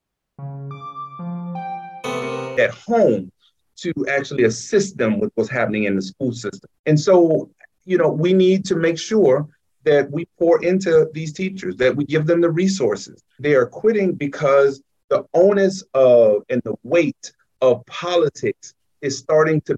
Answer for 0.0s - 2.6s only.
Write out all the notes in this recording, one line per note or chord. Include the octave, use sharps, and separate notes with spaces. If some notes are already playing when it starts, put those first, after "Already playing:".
C#3
D6
F3
G5
C3 A3 B3 B4
C3 A#4